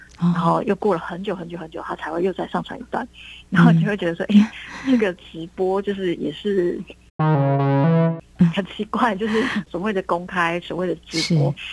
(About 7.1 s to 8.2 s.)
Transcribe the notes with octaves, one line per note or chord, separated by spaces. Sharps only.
D#3
C#3
C#3
E3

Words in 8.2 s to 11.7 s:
很奇怪，就是所谓的公开，所谓的直播，